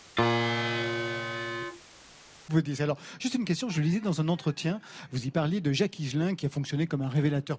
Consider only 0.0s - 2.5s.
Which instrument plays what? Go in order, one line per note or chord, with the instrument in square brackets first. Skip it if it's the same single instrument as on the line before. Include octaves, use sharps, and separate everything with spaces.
[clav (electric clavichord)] A#2 [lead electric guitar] F4 G#5